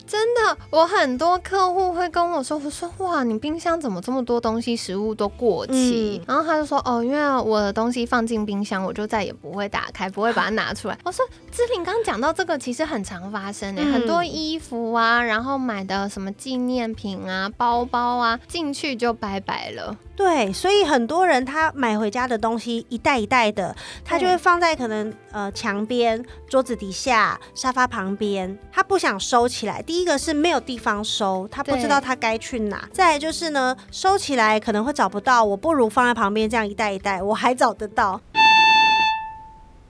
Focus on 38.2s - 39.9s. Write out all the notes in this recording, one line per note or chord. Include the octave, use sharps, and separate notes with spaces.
A5